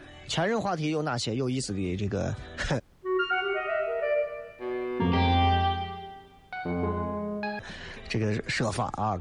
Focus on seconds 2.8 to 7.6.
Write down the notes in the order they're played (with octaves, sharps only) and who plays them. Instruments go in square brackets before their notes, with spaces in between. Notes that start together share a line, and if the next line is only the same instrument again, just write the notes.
[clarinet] F#4
F6
F#5
G4
D#5
E5
A#4
D5
[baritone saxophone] B2
[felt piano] F2 [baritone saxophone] A#3
[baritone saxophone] G#3 [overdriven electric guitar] G4
[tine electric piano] F#5
F2
G#3
G#5